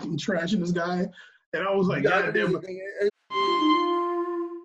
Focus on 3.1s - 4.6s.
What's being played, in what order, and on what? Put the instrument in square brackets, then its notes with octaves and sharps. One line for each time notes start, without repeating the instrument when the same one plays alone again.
[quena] G4 [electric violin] C6
[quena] F4
D#4
F4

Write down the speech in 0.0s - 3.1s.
trashing this guy. And I was like, God damn